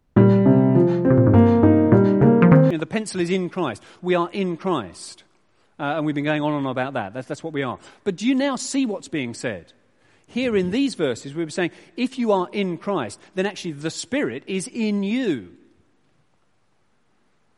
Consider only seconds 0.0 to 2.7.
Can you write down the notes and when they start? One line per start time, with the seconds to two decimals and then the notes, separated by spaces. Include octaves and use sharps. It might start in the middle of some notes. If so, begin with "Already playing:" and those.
0.16 A#2 G3
0.46 C3
0.75 F3
1.05 C4
1.10 C3
1.18 A#2
1.27 G#2
1.33 G2 A#3
1.63 G2 D#4
1.92 A#2 G3
2.21 C#3 A#3
2.42 F3
2.51 D#3 C4